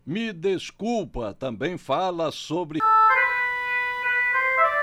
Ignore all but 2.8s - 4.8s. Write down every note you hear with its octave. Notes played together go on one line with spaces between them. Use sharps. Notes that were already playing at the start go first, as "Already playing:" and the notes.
Already playing: A4
C5
B4
B4
C5
E5
D5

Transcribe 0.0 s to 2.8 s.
Me Desculpa também fala sobre